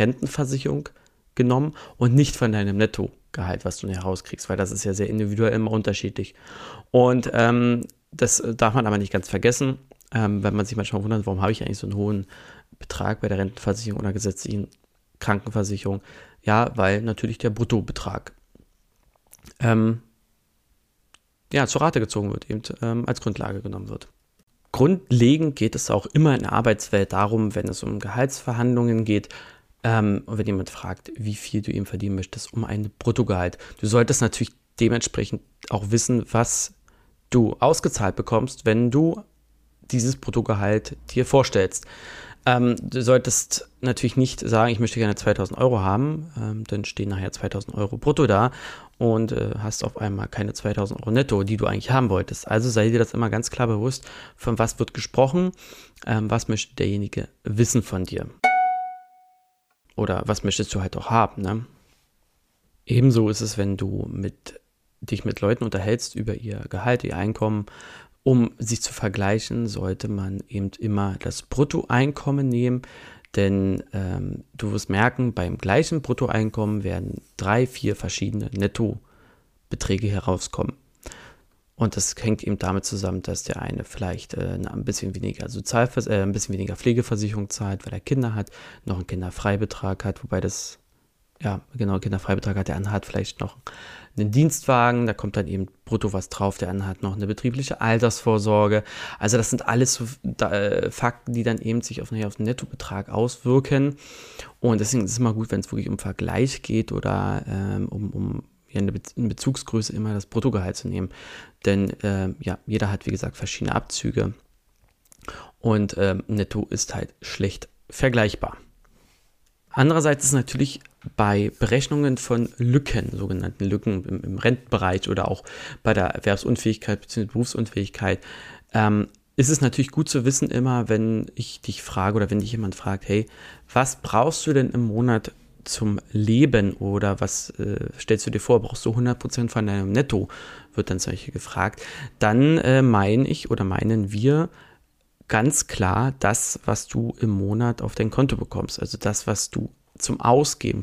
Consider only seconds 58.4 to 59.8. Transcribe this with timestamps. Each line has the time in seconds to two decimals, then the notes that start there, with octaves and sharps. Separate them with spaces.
58.44 F#5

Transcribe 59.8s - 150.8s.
oder was möchtest du halt auch haben. Ne? Ebenso ist es, wenn du mit, dich mit Leuten unterhältst über ihr Gehalt, ihr Einkommen. Um sich zu vergleichen, sollte man eben immer das Bruttoeinkommen nehmen, denn ähm, du wirst merken, beim gleichen Bruttoeinkommen werden drei, vier verschiedene Nettobeträge herauskommen. Und das hängt eben damit zusammen, dass der eine vielleicht äh, ein bisschen weniger Sozialvers äh, ein bisschen weniger Pflegeversicherung zahlt, weil er Kinder hat, noch einen Kinderfreibetrag hat, wobei das ja, genau, Kinderfreibetrag hat, der andere hat vielleicht noch einen Dienstwagen, da kommt dann eben brutto was drauf, der andere hat noch eine betriebliche Altersvorsorge. Also das sind alles so äh, Fakten, die dann eben sich auf, auf den Nettobetrag auswirken. Und deswegen ist es immer gut, wenn es wirklich um Vergleich geht oder ähm, um, um ja, eine, Be eine Bezugsgröße immer das Bruttogehalt zu nehmen. Denn äh, ja, jeder hat, wie gesagt, verschiedene Abzüge. Und ähm, Netto ist halt schlecht vergleichbar. Andererseits ist natürlich bei Berechnungen von Lücken, sogenannten Lücken im, im Rentenbereich oder auch bei der Erwerbsunfähigkeit bzw. Berufsunfähigkeit, ähm, ist es natürlich gut zu wissen immer, wenn ich dich frage oder wenn dich jemand fragt, hey, was brauchst du denn im Monat zum Leben oder was äh, stellst du dir vor, brauchst du 100% von deinem Netto, wird dann solche gefragt, dann äh, meine ich oder meinen wir ganz klar das, was du im Monat auf dein Konto bekommst, also das, was du zum Ausgeben,